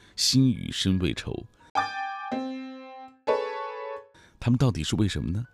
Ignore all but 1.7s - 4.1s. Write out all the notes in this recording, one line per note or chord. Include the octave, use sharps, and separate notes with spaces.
G5 G#5 D6 A6
C4
G#4 A4 B4 C#5